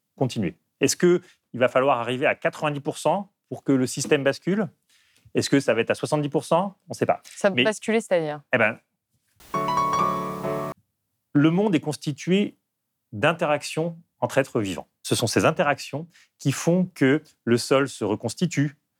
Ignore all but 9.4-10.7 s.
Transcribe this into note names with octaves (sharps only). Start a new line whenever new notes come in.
D3 F#3 A3 C#6
B5
C#6
C#6
D3 F#3 A3 D6
D3 F#3 A3